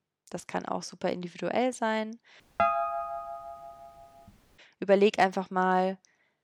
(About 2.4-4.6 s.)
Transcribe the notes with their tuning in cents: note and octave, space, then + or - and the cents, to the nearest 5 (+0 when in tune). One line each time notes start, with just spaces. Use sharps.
F5 -40 G#5 -25 D#6 +0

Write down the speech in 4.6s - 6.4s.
Überleg einfach mal,